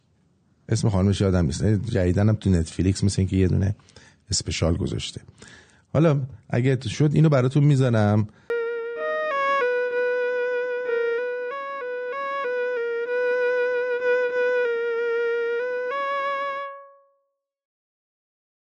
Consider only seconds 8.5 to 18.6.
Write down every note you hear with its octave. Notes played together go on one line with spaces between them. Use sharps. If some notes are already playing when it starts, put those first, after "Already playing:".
Already playing: A#4
D#5
C#5
B4
B4
A#4
B4
C#5
B4
C#5
B4
A#4
B4
B4
B4
A#4
B4
C#5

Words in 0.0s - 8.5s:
اسم خانومش یادم نیست. جدیدن هم تو نتفلیکس مثل اینکه یه دونه اسپشال گذاشته. حالا اگه شد اینو براتون می‌زنم